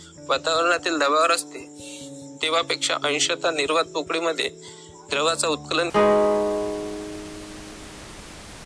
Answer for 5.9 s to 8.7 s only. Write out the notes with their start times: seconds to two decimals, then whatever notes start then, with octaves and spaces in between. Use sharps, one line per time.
5.94 G#3 D#4 F#4 B4